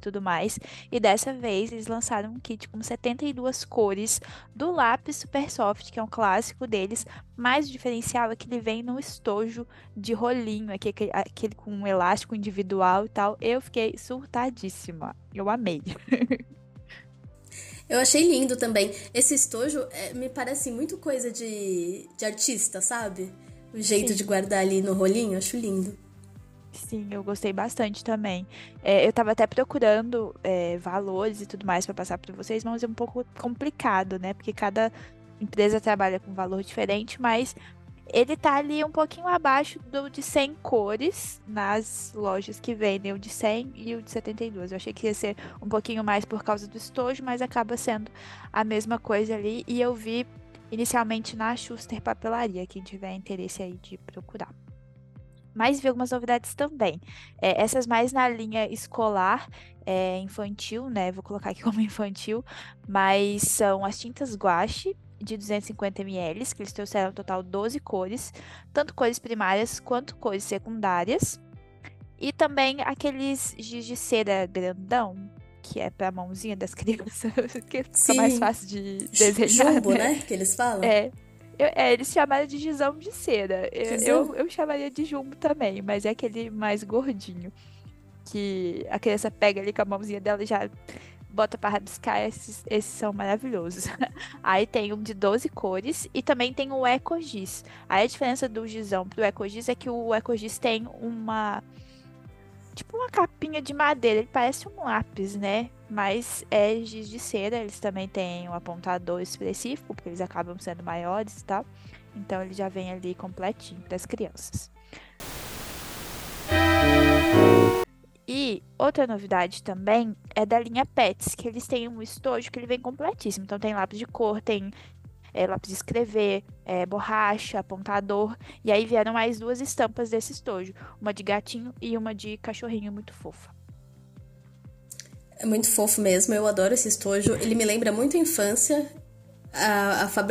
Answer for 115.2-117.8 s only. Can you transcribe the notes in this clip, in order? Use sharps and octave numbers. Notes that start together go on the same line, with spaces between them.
F2 E4 D#5 G5
D#2 D3
A#1 G#2 F#4 A#4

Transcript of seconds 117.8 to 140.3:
E outra novidade também é da linha Pets, que eles têm um estojo que ele vem completíssimo. Então tem lápis de cor, tem é, lápis de escrever, é, borracha, apontador. E aí vieram mais duas estampas desse estojo. Uma de gatinho e uma de cachorrinho muito fofa. É muito fofo mesmo, eu adoro esse estojo. Ele me lembra muito a infância. A, a